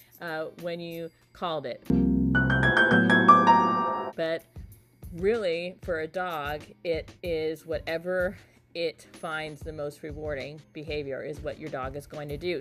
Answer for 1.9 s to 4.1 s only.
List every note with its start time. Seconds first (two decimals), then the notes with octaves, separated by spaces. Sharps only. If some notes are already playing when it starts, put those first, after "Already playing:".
Already playing: C2 C3 F3 A#3
2.35 F#6
2.50 G6
2.63 G#6
2.77 G6
2.91 A2 F#3 B3 G6
3.10 G#6
3.28 D6
3.47 A#5